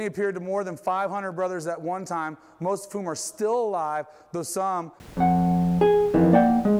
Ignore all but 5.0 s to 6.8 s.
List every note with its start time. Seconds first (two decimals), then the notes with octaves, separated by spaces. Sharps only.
5.17 F2 F#5
5.81 G#4
6.14 F2 D#3 E3
6.32 A#3 D5 F#5 G5
6.65 G#3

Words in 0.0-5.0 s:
he appeared to more than 500 brothers at one time, most of whom are still alive, though some